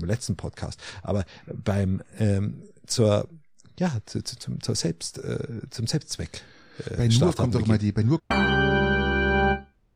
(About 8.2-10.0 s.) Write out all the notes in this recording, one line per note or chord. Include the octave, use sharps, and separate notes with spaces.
C#2 G3 G5 F#6